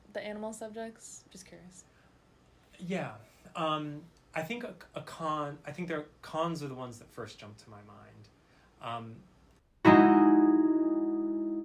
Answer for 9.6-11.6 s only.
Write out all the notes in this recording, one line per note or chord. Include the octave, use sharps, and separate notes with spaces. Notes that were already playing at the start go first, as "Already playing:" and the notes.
G#3 D#4 E4 F#4